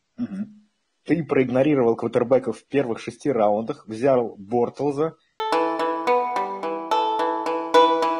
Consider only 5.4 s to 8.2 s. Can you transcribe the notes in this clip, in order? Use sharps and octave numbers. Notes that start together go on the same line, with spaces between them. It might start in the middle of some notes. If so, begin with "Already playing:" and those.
Already playing: A4
E3
E3
B3
G3
E3
E3 A4
E3
E3
E3 B4
E3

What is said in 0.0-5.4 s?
Mm-hmm. Ты проигнорировал квотербеков в первых шести раундах, взял Бортлза,